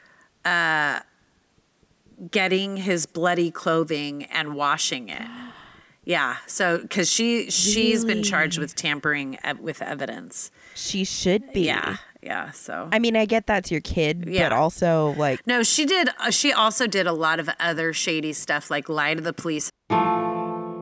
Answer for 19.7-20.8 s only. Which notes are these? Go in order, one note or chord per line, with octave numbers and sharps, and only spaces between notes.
E3 F3 A3